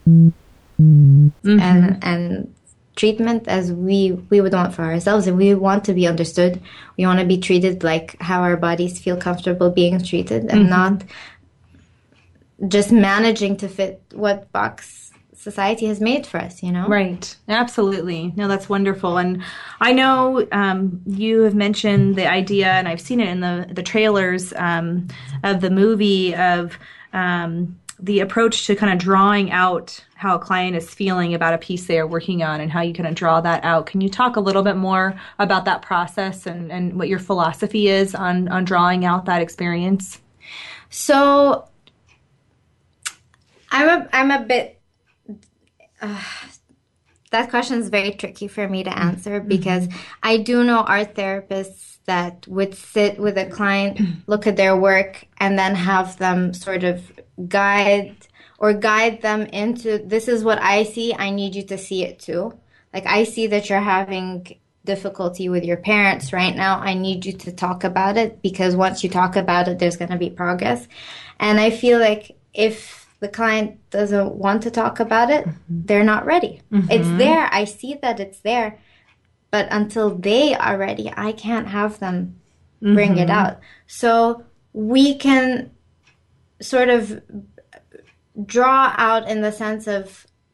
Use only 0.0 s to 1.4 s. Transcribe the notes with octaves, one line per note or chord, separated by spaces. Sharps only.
E3
D#3
D3
C#3
D3